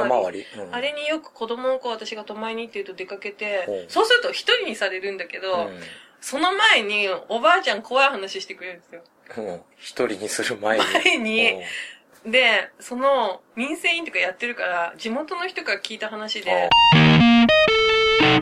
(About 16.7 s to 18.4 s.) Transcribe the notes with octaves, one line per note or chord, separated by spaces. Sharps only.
A#5
D#3 A#3
A#3
D#5
A4
D#4 A4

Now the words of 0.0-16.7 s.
夜回り。うんあれによく子供の子私が泊まりに行ってると出かけてう、んそうすると一人にされるんだけど、うんその前におばあちゃん怖い話してくれるんですよ。うん。一人にする前に。前にで、その、民生委員とかやってるから、地元の人から聞いた話で